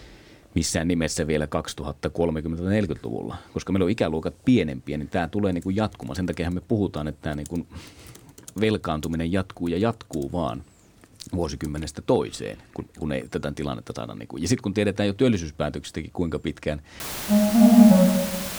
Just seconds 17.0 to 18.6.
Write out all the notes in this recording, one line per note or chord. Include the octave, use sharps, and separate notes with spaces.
G#3
A#3
G#3
A#3
G#3
F#3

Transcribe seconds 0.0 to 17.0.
missään nimessä vielä 2030-40-luvulla, koska meillä on ikäluokat pienempiä, niin tämä tulee niin kuin jatkumaan. Sen takia me puhutaan, että tämä niin kuin velkaantuminen jatkuu ja jatkuu vaan vuosikymmenestä toiseen, kun, kun ei tätä tilannetta saada. Niin kuin. Ja sitten kun tiedetään jo työllisyyspäätöksistäkin, kuinka pitkään